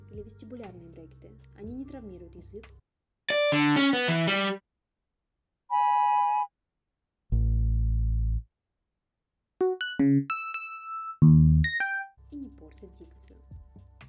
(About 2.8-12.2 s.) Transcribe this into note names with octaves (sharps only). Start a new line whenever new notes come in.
D5
D3
C#4
B3
E3
G3
G#5 B5
A1
F#4
F#6
C#3
E6
E6
D#2
A#6
G5